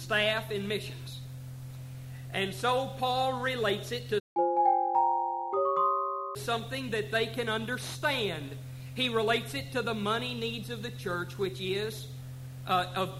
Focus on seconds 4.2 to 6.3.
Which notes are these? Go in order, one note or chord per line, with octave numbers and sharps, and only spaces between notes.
F4 C5 G#5
G#5
G5
G5 A#5
G4 C#5 D#6
C#6
C6 D#6